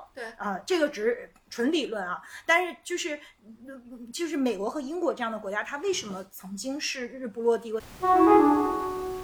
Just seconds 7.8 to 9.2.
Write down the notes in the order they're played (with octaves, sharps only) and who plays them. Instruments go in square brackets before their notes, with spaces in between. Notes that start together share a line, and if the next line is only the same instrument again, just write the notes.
[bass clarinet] F#4
E4
G#4
D4
F#4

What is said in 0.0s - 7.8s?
对啊、这个只是纯理论啊，但是就是嗯就是美国和英国这样的国家，它为什么曾经是日不落帝国？